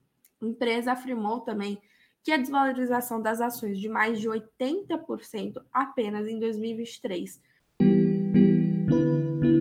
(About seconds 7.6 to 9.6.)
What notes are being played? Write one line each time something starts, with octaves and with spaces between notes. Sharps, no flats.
E3 G3 B3 G4
E3 G3 B3 G4
D3 B3 E4 B4
D3 B3 E4